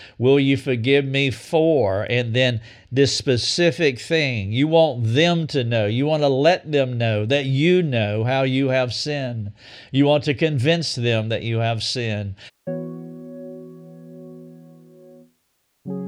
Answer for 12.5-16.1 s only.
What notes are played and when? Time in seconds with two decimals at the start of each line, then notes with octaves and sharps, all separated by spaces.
12.67 E3 B3 F#4 C#5
15.85 C#3 F#3 C#4 G#4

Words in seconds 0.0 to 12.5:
Will you forgive me for? And then this specific thing. You want them to know. You want to let them know that you know how you have sinned. You want to convince them that you have sinned.